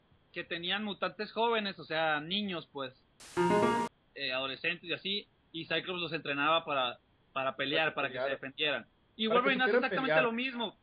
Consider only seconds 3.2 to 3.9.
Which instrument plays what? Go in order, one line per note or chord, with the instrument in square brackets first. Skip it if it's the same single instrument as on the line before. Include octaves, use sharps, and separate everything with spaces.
[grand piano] F3 [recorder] A#5
[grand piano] G#3
A#3